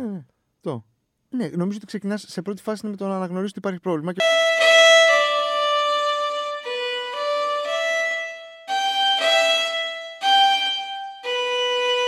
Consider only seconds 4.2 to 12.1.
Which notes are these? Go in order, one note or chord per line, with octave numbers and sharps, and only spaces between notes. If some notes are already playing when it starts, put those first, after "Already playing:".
Already playing: E5
E5
D5
B4
D5
E5
G5
E5
G5
B4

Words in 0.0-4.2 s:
ναι, ναι. Αυτό. Ναι, νομίζω ότι ξεκινάς σε πρώτη φάση με το να αναγνωρίσει ότι υπάρχει πρόβλημα και